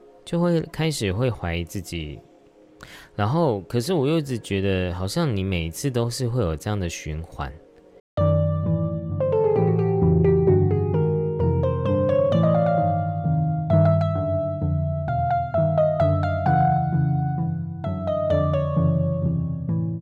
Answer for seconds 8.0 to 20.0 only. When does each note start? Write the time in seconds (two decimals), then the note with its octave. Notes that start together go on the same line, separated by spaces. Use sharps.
8.17 F#2 D#3 D5
8.64 A2 E3
9.09 G2 D3
9.20 C5
9.32 A4
9.44 G#4
9.56 A2 E3 G4
9.67 F#4
9.79 G4
10.01 F2 C#3 E3
10.24 G4
10.47 G2 D3 F#4
10.71 G#4
10.93 G#2 D#3 A#4
11.39 F2 C3 E3 A#4
11.63 C5
11.85 G2 D3 C5
12.09 C#5
12.32 A2 E3 D5
12.43 D#5
12.54 F5
12.66 F5
12.78 G2 D#3
13.24 F2 C3 D#3
13.70 G2 D#3 E5
13.85 E5
14.01 E5
14.15 F#2 D3
14.62 F2 D3
15.07 E2 B2 F5
15.31 F5
15.54 G2 D#3 E5
15.78 D#5
16.00 F#2 D3 E5
16.23 F5
16.46 E2 C#3 E3 F#5
16.93 F2 C#3 E3
17.38 G2 E3
17.84 F#2 D3 E5
18.07 D#5
18.30 F2 D3 D5
18.53 C#5
18.77 F#2 C#3 E3
19.22 E2 C3 E3
19.68 A2 E3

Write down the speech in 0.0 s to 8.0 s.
就会开始会怀疑自己。然后，可是我又一直觉得，好像你每次都是会有这样的循环，